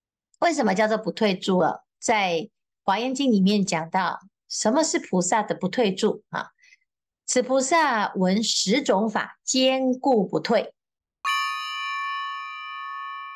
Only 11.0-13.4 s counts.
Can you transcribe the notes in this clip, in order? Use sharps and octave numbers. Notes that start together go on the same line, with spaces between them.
C#6 D#6 A6 D7 F#7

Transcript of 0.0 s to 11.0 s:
为什么叫做不退住啊？在华严经里面讲到，什么是菩萨的不退住啊？此菩萨闻十种法，坚固不退